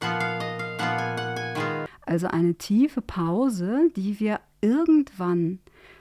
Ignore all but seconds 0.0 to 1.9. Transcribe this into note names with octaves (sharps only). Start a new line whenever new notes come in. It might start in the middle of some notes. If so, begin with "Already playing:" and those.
A#2 F3 B3 F4 F#5
F5
D#5
F5
A#2 F3 B3 F4 F#5
G#5
F#5
G#5
D#3 G#3 B3 F4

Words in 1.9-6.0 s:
also eine tiefe Pause, die wir irgendwann